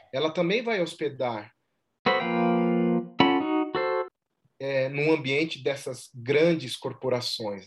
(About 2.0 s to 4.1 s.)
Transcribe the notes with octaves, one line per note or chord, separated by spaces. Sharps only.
B3 F#4 A4 C5 B5
F3 A#3 B4 F5 G5
C#4 F4 A4 F#5 B5
D#4 F#4
F#4 A4 C5